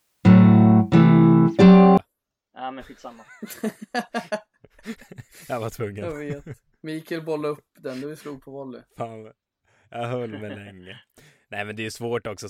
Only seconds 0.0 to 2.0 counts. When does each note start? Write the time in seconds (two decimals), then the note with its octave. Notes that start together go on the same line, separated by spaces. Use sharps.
0.25 A2 F#3 A3
0.92 C3 E3 A3
1.59 F#3 C4 G4 D5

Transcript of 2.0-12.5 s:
År. Ja, men skitsamma. jag var tvungen. Jag vet. Mikael bollade upp den, du slog på volley. Fan, jag höll mig länge. Nej, men det är svårt också.